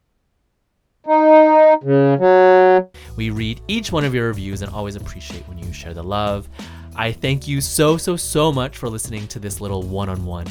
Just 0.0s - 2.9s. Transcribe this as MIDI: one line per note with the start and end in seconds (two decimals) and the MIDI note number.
1.06 1.74 63
1.84 2.14 49
2.19 2.77 54